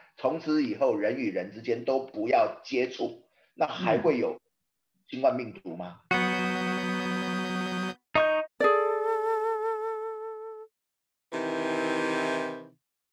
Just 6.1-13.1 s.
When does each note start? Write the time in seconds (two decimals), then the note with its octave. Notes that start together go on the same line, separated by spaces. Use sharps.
6.11 F#3 B3 F#4 D#6 G6
8.15 D#4 D#5 C#6 G6
8.60 G#4 A4 D5
11.33 C3 D#3 E3